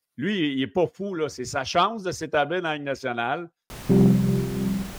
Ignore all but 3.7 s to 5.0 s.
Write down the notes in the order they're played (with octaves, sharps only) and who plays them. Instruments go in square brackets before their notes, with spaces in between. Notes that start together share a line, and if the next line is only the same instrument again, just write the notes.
[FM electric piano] C3 F3 G3